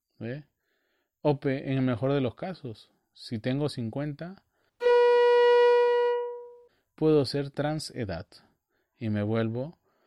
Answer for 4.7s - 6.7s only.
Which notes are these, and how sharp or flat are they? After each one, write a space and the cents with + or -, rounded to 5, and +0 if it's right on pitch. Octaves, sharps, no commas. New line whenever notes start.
B4 -40